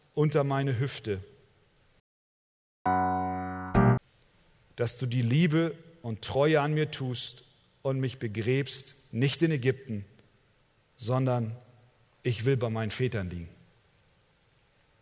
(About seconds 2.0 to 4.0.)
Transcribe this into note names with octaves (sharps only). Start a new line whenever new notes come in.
F#2 F#5 B5
A#1 B2 G3 A#3 G4